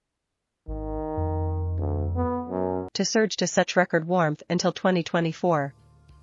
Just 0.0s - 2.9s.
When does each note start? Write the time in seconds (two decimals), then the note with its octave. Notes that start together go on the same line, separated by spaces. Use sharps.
0.68 G#1 D#3
1.17 F2
1.78 D2
2.16 B3
2.49 F#2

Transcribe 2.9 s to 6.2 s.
to surge to such record warmth until 2024.